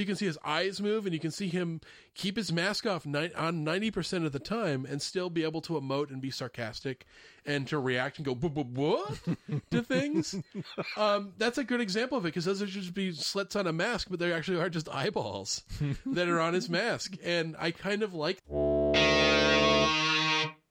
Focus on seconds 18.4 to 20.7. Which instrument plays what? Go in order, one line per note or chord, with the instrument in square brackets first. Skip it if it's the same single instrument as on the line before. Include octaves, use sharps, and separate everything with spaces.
[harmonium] D2
[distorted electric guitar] D#3